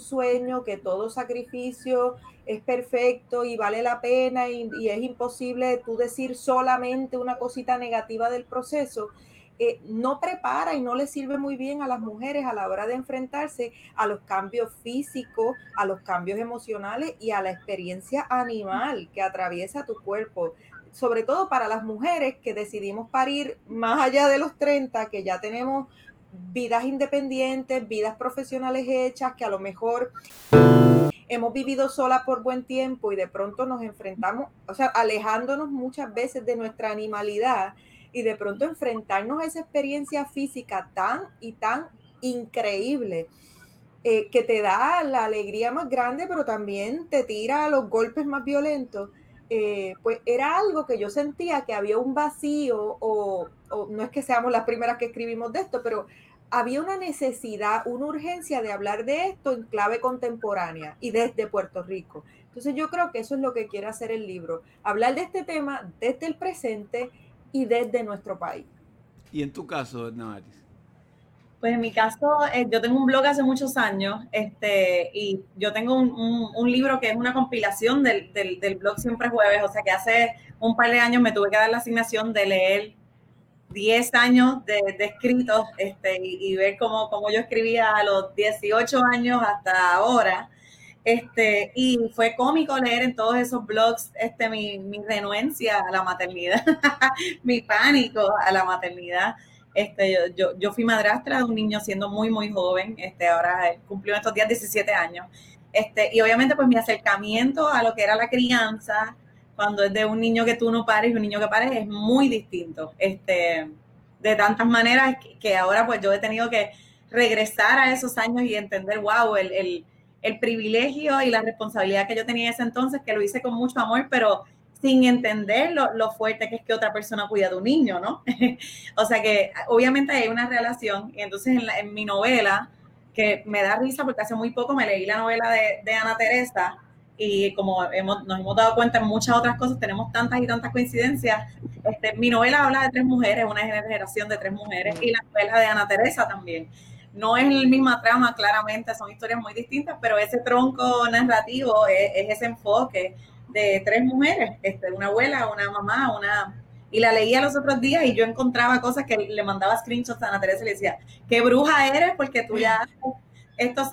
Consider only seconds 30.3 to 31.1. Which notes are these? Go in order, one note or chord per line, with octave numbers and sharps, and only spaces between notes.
B2 D3 E4 F4 B4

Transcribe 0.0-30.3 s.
sueño, que todo sacrificio es perfecto y vale la pena y, es imposible tú decir solamente una cosita negativa del proceso, eh, no prepara y no le sirve muy bien a las mujeres a la hora de enfrentarse a los cambios físicos, a los cambios emocionales y a la experiencia animal que atraviesa tu cuerpo. Sobre todo para las mujeres que decidimos parir más allá de los 30, que ya tenemos vidas independientes, vidas profesionales hechas, que a lo mejor